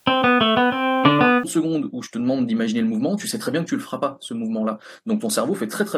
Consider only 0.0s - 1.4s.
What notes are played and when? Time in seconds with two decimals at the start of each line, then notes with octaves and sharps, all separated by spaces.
0.07 C4
0.24 B3
0.41 A3
0.57 B3
0.72 C4
1.05 D3 D4
1.21 B3